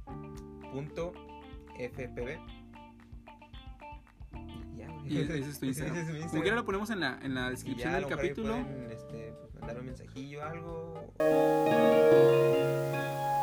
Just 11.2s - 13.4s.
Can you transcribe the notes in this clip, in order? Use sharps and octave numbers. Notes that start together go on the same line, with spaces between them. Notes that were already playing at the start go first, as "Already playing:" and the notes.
Already playing: D#3 C#5 D#5
C#4
A#3 C#5 D#5
C#5
A#4
C#3 F4
D#5 F5
C#3 F5
C#4 G#5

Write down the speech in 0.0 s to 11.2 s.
punto FPB. Y ya, güey. Y ese es tu Instagram. Ese es mi Como Instagram. quiera lo ponemos en la, en la descripción del capítulo. pueden, este, pues, mandar un mensajillo o algo.